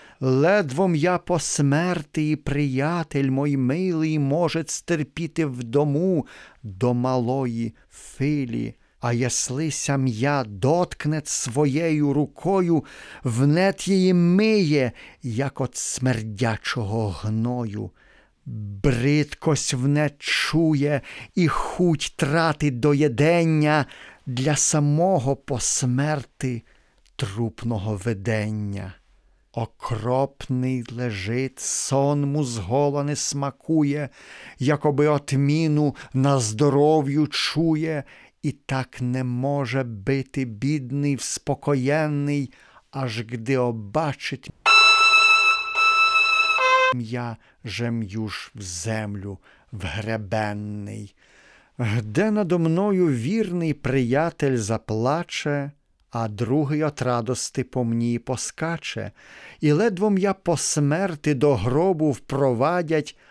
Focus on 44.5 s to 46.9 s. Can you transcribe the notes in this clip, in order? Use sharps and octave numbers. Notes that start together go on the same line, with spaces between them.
E6
E6
C5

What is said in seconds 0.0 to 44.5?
Ледвом я по смерти, і приятель мой милий може стерпіти в дому до малої филі. А ясли сям'я доткне своєю рукою, внет її миє, як от смердячого гною. Бридкось внет чує і хуть тратить до єдення для самого посмерти трупного видення. Окропний лежить, сон му з гола не смакує, якоби отміну на здоров'ю чує, і так не може бити бідний, вспокоєнний, аж гди обачить